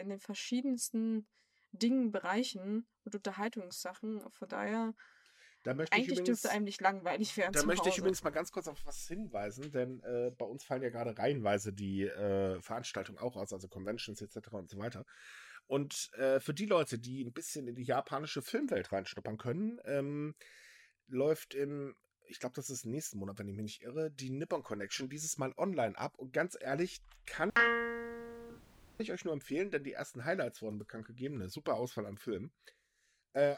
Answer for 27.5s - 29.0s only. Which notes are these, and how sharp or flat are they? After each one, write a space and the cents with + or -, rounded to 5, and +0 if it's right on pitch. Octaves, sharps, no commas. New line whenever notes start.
A#3 +0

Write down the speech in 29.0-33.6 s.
ich euch nur empfehlen, denn die ersten Highlights wurden bekannt gegeben. Eine super Auswahl an Filmen. Äh,